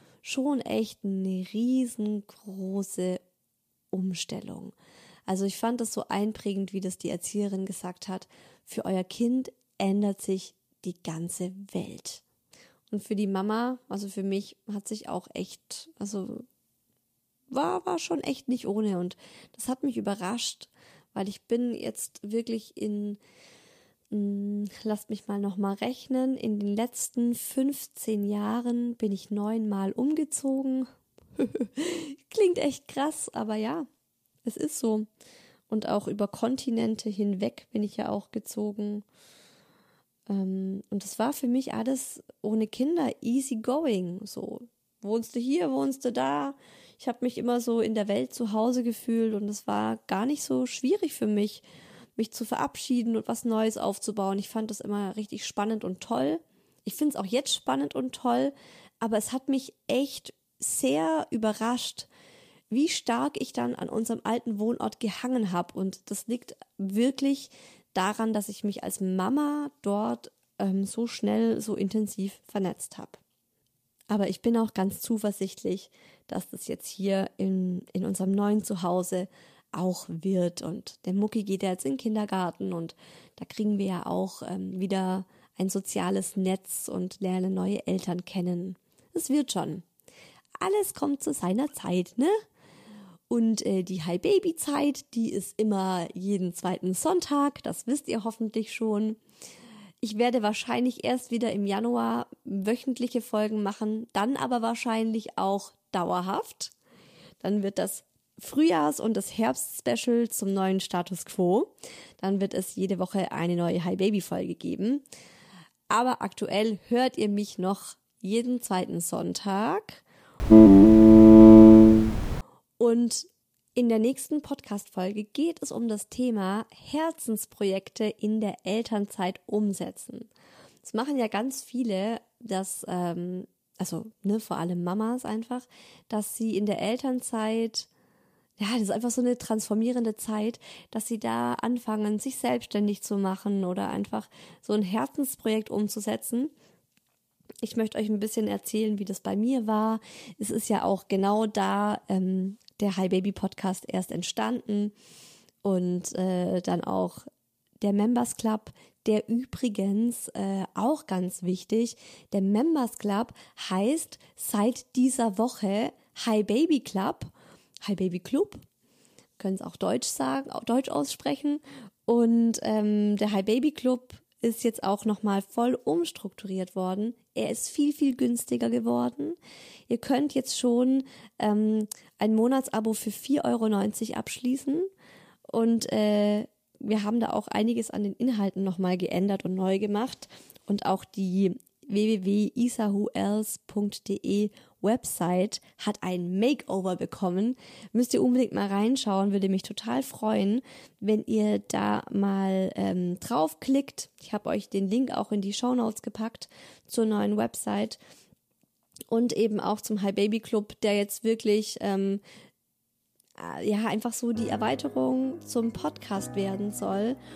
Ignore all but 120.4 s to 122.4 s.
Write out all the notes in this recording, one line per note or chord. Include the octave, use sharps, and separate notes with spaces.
A2
G2
A2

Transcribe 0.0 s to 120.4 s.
schon echt eine riesengroße Umstellung. Also ich fand das so einprägend, wie das die Erzieherin gesagt hat. Für euer Kind ändert sich die ganze Welt. Und für die Mama, also für mich, hat sich auch echt, also war, war schon echt nicht ohne. Und das hat mich überrascht, weil ich bin jetzt wirklich in hm, lasst mich mal nochmal rechnen. In den letzten 15 Jahren bin ich neunmal umgezogen. Klingt echt krass, aber ja, es ist so. Und auch über Kontinente hinweg bin ich ja auch gezogen. Ähm, und es war für mich alles ohne Kinder easy going. So, wohnst du hier, wohnst du da? Ich habe mich immer so in der Welt zu Hause gefühlt und es war gar nicht so schwierig für mich mich zu verabschieden und was Neues aufzubauen. Ich fand das immer richtig spannend und toll. Ich finde es auch jetzt spannend und toll, aber es hat mich echt sehr überrascht, wie stark ich dann an unserem alten Wohnort gehangen habe. Und das liegt wirklich daran, dass ich mich als Mama dort ähm, so schnell, so intensiv vernetzt habe. Aber ich bin auch ganz zuversichtlich, dass das jetzt hier in, in unserem neuen Zuhause auch wird. Und der Mucki geht ja jetzt in den Kindergarten und da kriegen wir ja auch ähm, wieder ein soziales Netz und lernen neue Eltern kennen. Es wird schon. Alles kommt zu seiner Zeit, ne? Und äh, die High Baby Zeit, die ist immer jeden zweiten Sonntag, das wisst ihr hoffentlich schon. Ich werde wahrscheinlich erst wieder im Januar wöchentliche Folgen machen, dann aber wahrscheinlich auch dauerhaft. Dann wird das Frühjahrs- und das Herbst-Special zum neuen Status Quo. Dann wird es jede Woche eine neue Hi Baby Folge geben. Aber aktuell hört ihr mich noch jeden zweiten Sonntag